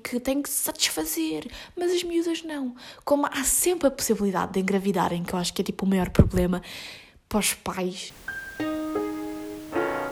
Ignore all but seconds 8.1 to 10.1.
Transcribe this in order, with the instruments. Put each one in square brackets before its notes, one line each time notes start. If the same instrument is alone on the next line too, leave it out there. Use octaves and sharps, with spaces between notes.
[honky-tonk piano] G6
[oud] D#4 D#5
[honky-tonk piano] G#4
[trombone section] B2 D#3 C#4 [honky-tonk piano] F4 A4